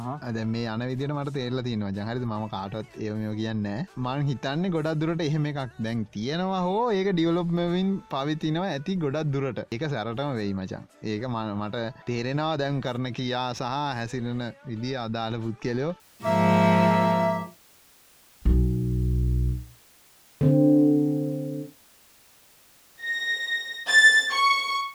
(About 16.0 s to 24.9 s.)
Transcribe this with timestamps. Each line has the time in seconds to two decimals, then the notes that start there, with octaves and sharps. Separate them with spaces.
16.24 G#2 F3 A#3 E5
18.45 B1
20.41 D3 C4
23.02 A#6
23.88 A6
24.32 C#6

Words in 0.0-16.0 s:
අද මේ අන විදිට මට තේරල තිනවා ජහරිද ම කාටත් ඒමෝ කියන්න මං හිතන්නේ ගොඩක් දුරට එහෙම එකක් දැන් තියෙනවා හෝ ඒක ඩියවලොප්මවින් පවිතිනවා ඇති ගොඩක් දුරට. එක සැරටම වෙයි මචන් ඒක මට තේරෙනවා දැන් කරන කියා සහ හැසිරෙන විදි අදාළ පුද්කෙලයෝ